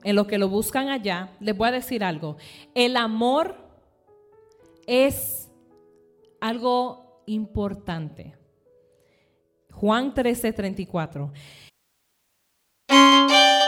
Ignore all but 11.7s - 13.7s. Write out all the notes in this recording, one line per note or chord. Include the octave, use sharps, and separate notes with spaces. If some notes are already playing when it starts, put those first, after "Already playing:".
C#4 C6
D5 G5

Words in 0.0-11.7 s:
En lo que lo buscan allá, les voy a decir algo. El amor es algo importante. Juan 13, 34.